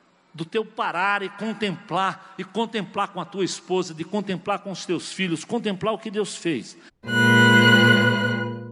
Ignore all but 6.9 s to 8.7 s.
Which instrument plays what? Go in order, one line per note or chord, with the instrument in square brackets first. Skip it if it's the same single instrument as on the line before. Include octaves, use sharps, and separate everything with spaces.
[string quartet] A#2 G#3 B4 C5 F#6